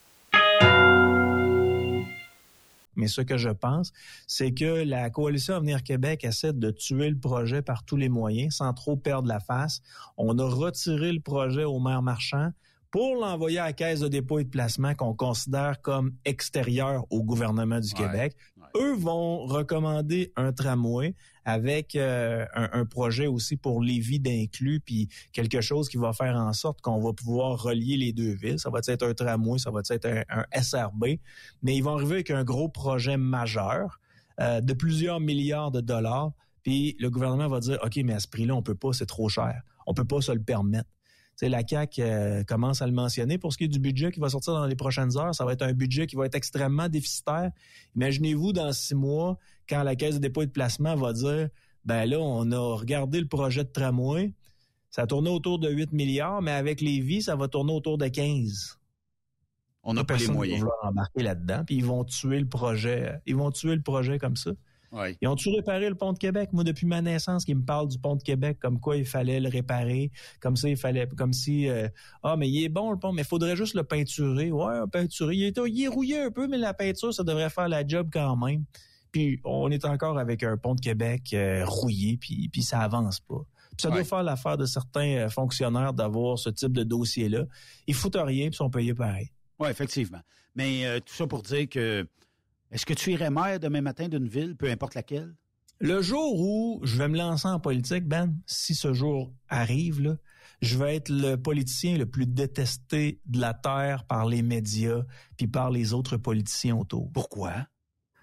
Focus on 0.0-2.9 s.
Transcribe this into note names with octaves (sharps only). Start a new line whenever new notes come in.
G#4 D#5
F#2 B2 F5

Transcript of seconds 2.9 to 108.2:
mais ce que je pense, c'est que la coalition Avenir Québec essaie de tuer le projet par tous les moyens sans trop perdre la face. On a retiré le projet au maire marchand pour l'envoyer à la caisse de dépôt et de placement qu'on considère comme extérieur au gouvernement du Québec. Eux vont recommander un tramway avec euh, un, projet aussi pour Lévis d'inclus, puis quelque chose qui va faire en sorte qu'on va pouvoir relier les deux villes. Ça va être un tramway, ça va être un, SRB, mais ils vont arriver avec un gros projet majeur euh, de plusieurs milliards de dollars. Puis le gouvernement va dire, OK, mais à ce prix-là, on peut pas, c'est trop cher. On peut pas se le permettre sais, la CAC euh, commence à le mentionner. Pour ce qui est du budget qui va sortir dans les prochaines heures, ça va être un budget qui va être extrêmement déficitaire. Imaginez-vous dans six mois, quand la Caisse de dépôt et de placement va dire, ben là, on a regardé le projet de tramway, ça a tourné autour de 8 milliards, mais avec les vies, ça va tourner autour de 15. On n'a pas les moyens. Va embarquer là-dedans, puis ils vont tuer le projet. Ils vont tuer le projet comme ça. Ils ont toujours réparé le pont de Québec? Moi, depuis ma naissance, qui me parle du pont de Québec, comme quoi il fallait le réparer, comme ça il fallait, comme si euh, ah mais il est bon le pont, mais il faudrait juste le peinturer. Ouais, peinturer. Il est, il est rouillé un peu, mais la peinture ça devrait faire la job quand même. Puis on est encore avec un pont de Québec euh, rouillé, puis puis ça avance pas. Puis ça doit faire l'affaire de certains euh, fonctionnaires d'avoir ce type de dossier là. Ils foutent rien puis sont payés pareil. Oui, effectivement. Mais tout ça pour dire que est-ce que tu irais maire demain matin d'une ville, peu importe laquelle? Le jour où je vais me lancer en politique, Ben, si ce jour arrive, là, je vais être le politicien le plus détesté de la Terre par les médias puis par les autres politiciens autour. Pourquoi?